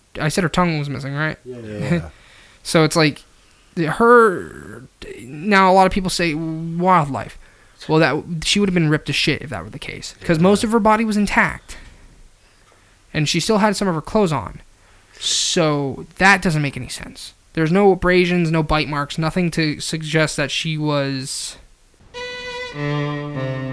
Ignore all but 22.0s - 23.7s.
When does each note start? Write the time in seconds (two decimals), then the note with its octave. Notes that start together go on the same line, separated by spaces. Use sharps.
22.15 B4
22.75 D3
23.34 C3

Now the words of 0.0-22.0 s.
I said her tongue was missing, right? Yeah, yeah, yeah. So it's like her. Now a lot of people say wildlife. Well, that she would have been ripped to shit if that were the case, because most of her body was intact, and she still had some of her clothes on. So that doesn't make any sense. There's no abrasions, no bite marks, nothing to suggest that she was,